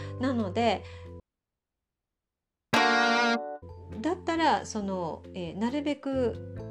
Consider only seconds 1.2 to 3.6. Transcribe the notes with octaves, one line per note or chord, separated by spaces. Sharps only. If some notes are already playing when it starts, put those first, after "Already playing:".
D3 A#3 F#4